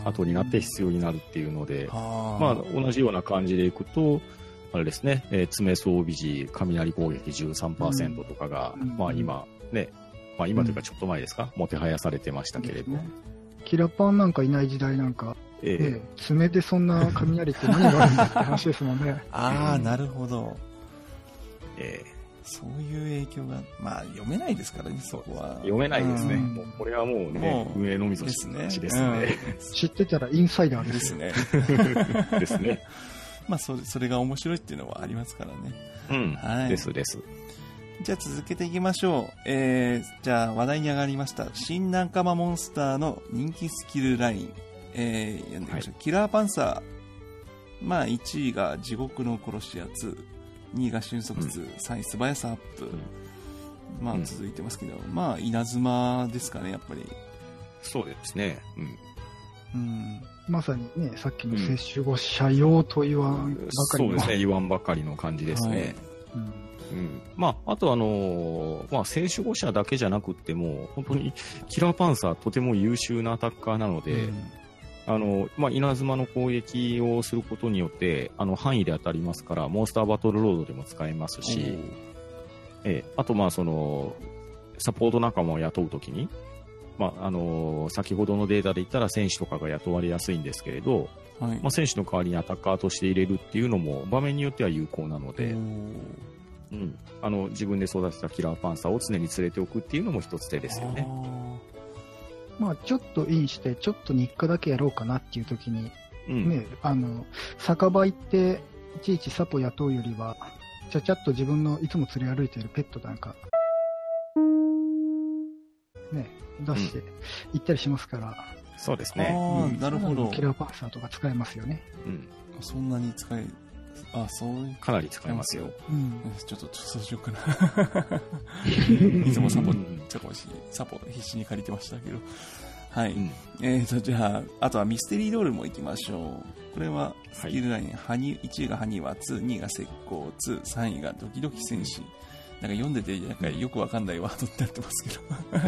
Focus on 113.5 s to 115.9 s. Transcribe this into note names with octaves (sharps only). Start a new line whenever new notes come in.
E5
D#4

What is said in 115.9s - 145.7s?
ね、出して行ったりしますから、そうですね。あー、なるほどキ。ラーパンサーとか使えますよね。うん。そんなに使え、あ、そういう。かなり使えますよ。うん。ちょっと、そうしようかな。いつもサポ、ちょこし、サポ必死に借りてましたけど。はい。うんえーと、じゃあ、あとはミステリードールも行きましょう。これは、スキルライン、ハニ1位がハニワ2、2位が石膏2、3位がドキドキ戦士。なんか読んでて、なんかよくわかんないワードになってますけ